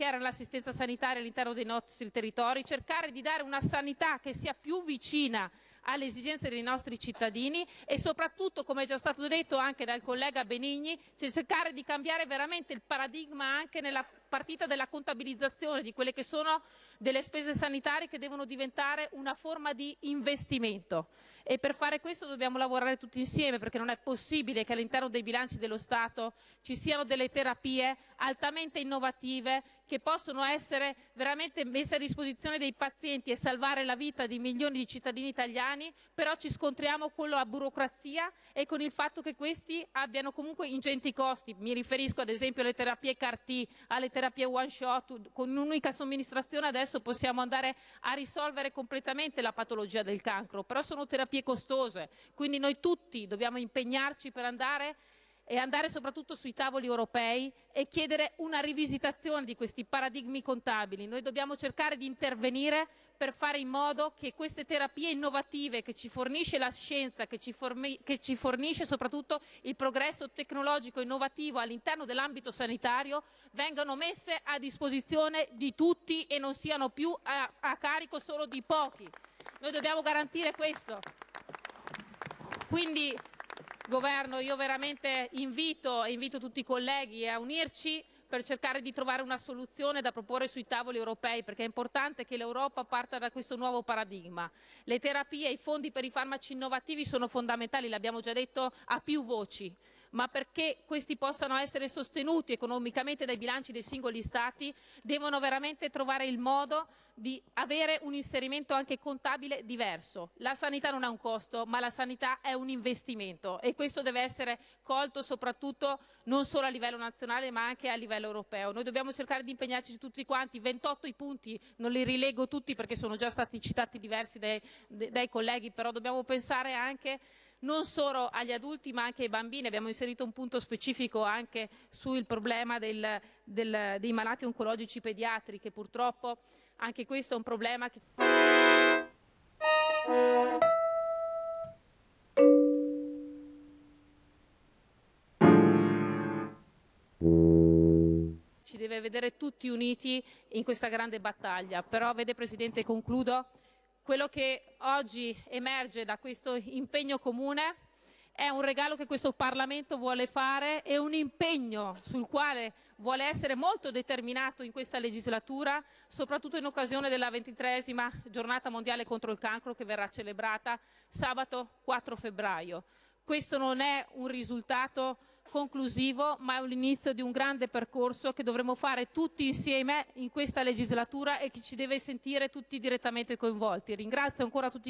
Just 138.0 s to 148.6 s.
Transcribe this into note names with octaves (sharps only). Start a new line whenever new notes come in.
B3 E4 F#4 G#4 C5
D#5 A#5
B3 D#4
E5
D4 B4 C#5
A2 D3 D#3 F3 G3 G#3
E2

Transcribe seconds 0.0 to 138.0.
erano l'assistenza sanitaria all'interno dei nostri territori, cercare di dare una sanità che sia più vicina alle esigenze dei nostri cittadini e soprattutto, come è già stato detto anche dal collega Benigni, cioè cercare di cambiare veramente il paradigma anche nella partita della contabilizzazione di quelle che sono delle spese sanitarie che devono diventare una forma di investimento e per fare questo dobbiamo lavorare tutti insieme perché non è possibile che all'interno dei bilanci dello Stato ci siano delle terapie altamente innovative che possono essere veramente messe a disposizione dei pazienti e salvare la vita di milioni di cittadini italiani, però ci scontriamo con la burocrazia e con il fatto che questi abbiano comunque ingenti costi. Mi riferisco ad esempio alle terapie CAR-T, alle terapie one shot, con un'unica somministrazione adesso possiamo andare a risolvere completamente la patologia del cancro, però sono terapie costose, quindi noi tutti dobbiamo impegnarci per andare e andare soprattutto sui tavoli europei e chiedere una rivisitazione di questi paradigmi contabili. Noi dobbiamo cercare di intervenire per fare in modo che queste terapie innovative che ci fornisce la scienza, che ci, formi- che ci fornisce soprattutto il progresso tecnologico innovativo all'interno dell'ambito sanitario, vengano messe a disposizione di tutti e non siano più a, a carico solo di pochi. Noi dobbiamo garantire questo. Quindi Governo, io veramente invito, invito tutti i colleghi a unirci per cercare di trovare una soluzione da proporre sui tavoli europei, perché è importante che l'Europa parta da questo nuovo paradigma. Le terapie e i fondi per i farmaci innovativi sono fondamentali, l'abbiamo già detto a più voci ma perché questi possano essere sostenuti economicamente dai bilanci dei singoli Stati, devono veramente trovare il modo di avere un inserimento anche contabile diverso. La sanità non è un costo, ma la sanità è un investimento e questo deve essere colto soprattutto non solo a livello nazionale ma anche a livello europeo. Noi dobbiamo cercare di impegnarci tutti quanti, 28 i punti, non li rilego tutti perché sono già stati citati diversi dai, dai colleghi, però dobbiamo pensare anche non solo agli adulti ma anche ai bambini. Abbiamo inserito un punto specifico anche sul problema del, del, dei malati oncologici pediatri che purtroppo anche questo è un problema che